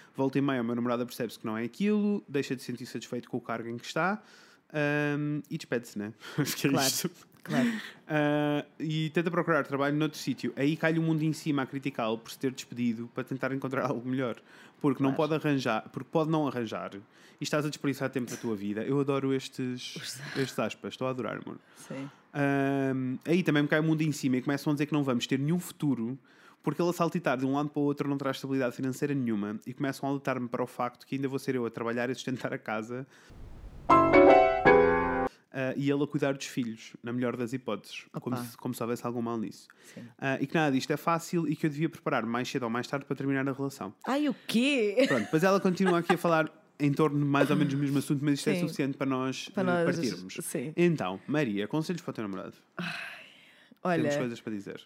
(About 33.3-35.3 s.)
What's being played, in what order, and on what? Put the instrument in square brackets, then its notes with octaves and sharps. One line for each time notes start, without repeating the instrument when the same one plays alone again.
[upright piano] F#1 E4 C6 E6
C#4 D4 E4 F#4 C#5 C#7
G4 C5 E5 F#5
F2 G4 G#4 B4 G#6 C#7